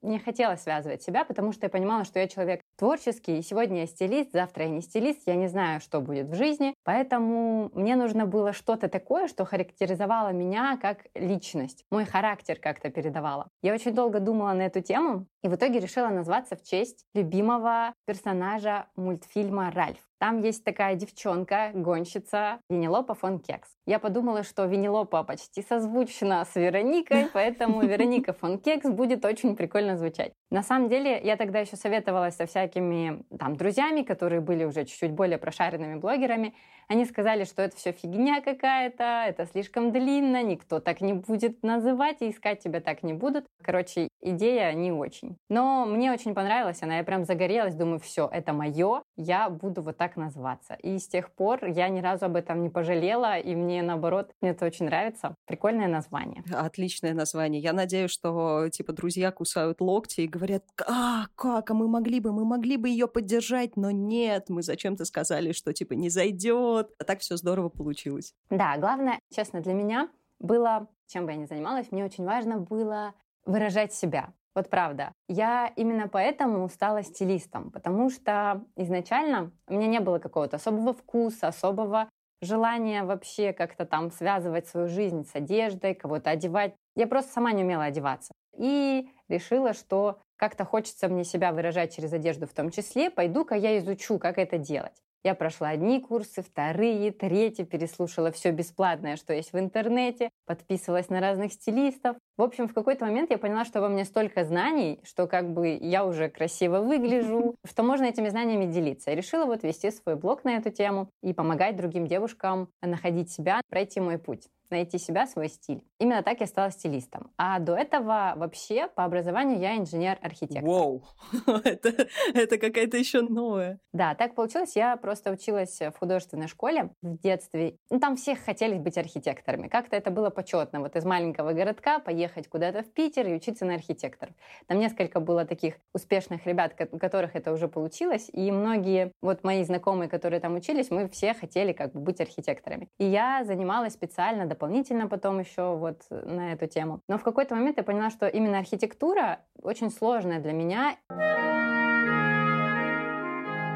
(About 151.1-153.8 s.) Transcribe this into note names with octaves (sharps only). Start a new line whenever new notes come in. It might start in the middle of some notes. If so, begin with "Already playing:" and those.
Already playing: A#2 F3 C4
D#5
G#4
D#3 A#3 D#4 A#4
F2 D#3 A#3 G#4
F5
D#5
C5
D#3 C4 D#4 A#4
G#4
F4
C3 D#3 G#3 C4 G#4